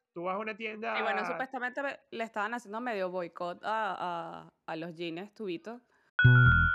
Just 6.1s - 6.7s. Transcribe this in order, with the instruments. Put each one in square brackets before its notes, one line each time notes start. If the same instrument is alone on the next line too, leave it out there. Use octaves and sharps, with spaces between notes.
[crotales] F#6
[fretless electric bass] B2
[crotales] F6
[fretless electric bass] E1 [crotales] F6
[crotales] F#6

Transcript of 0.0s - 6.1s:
Tú vas a una Y bueno, tienda, supuestamente me- le estaban haciendo medio boicot a, a, a los jeans tubitos.